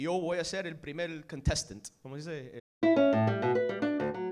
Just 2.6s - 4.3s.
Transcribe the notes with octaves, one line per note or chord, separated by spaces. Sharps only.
E4
C#4
A2
G3
B2
B4
G3
D4
D2
F#3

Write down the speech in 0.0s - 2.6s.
yo voy a ser el primer contestant, como dice